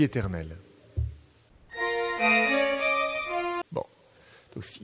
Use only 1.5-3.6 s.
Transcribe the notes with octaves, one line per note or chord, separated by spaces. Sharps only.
F4 A#4 A#6
A3 B4 F5 D#6 A#6 D7
C#4 C#5 D5
D#5 D6 D#6
F4